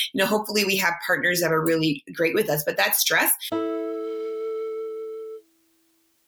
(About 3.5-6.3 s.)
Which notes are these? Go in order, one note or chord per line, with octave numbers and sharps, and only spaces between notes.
E4 A4